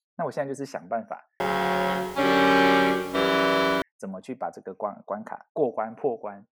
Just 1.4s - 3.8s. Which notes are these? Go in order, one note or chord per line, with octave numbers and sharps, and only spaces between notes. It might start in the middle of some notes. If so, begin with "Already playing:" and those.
Already playing: D2 C#3 F#3
F#2 D3 G3 C#4
F#2 E3 G3